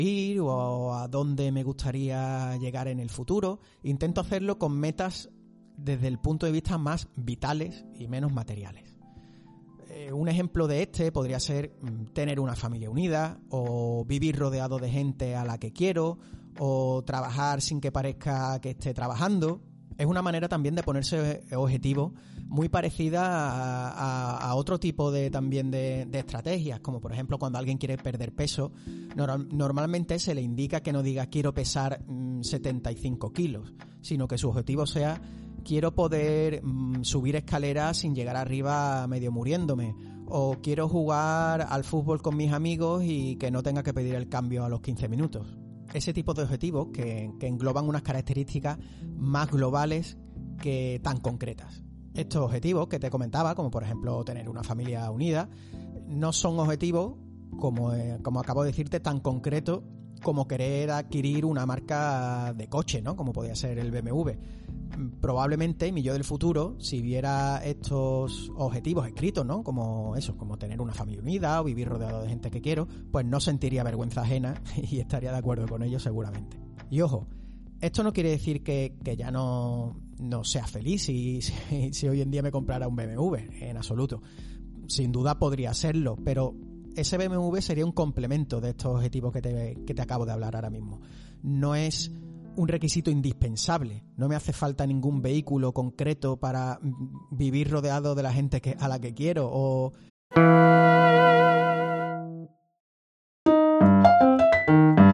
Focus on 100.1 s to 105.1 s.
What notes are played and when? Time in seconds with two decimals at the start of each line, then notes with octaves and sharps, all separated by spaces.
100.36 E3 B4 F5
103.46 D#4
103.81 G2
104.04 F5
104.21 C4
104.39 E5
104.52 B6
104.68 D#3
104.98 G2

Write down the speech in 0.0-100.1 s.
ir o a dónde me gustaría llegar en el futuro, intento hacerlo con metas desde el punto de vista más vitales y menos materiales. Eh, un ejemplo de este podría ser mm, tener una familia unida o vivir rodeado de gente a la que quiero o trabajar sin que parezca que esté trabajando es una manera también de ponerse objetivos muy parecida a, otro tipo de también de, estrategias, como por ejemplo cuando alguien quiere perder peso, normalmente se le indica que no diga quiero pesar 75 mm, kilos, sino que su objetivo sea quiero poder mm, subir escaleras sin llegar arriba medio muriéndome, o quiero jugar al fútbol con mis amigos y que no tenga que pedir el cambio a los 15 minutos ese tipo de objetivos que, engloban unas características más globales que tan concretas. Estos objetivos que te comentaba, como por ejemplo tener una familia unida, no son objetivos, como, eh, como acabo de decirte, tan concretos como querer adquirir una marca de coche, ¿no? Como podría ser el BMW probablemente mi yo del futuro, si viera estos objetivos escritos, ¿no? Como eso, como tener una familia unida o vivir rodeado de gente que quiero, pues no sentiría vergüenza ajena y estaría de acuerdo con ellos seguramente. Y ojo, esto no quiere decir que, ya no, no sea feliz si, si, hoy en día me comprara un BMW, en absoluto. Sin duda podría serlo, pero ese BMW sería un complemento de estos objetivos que te, que te acabo de hablar ahora mismo. No es un requisito indispensable. No me hace falta ningún vehículo concreto para vivir rodeado de la gente a la que quiero o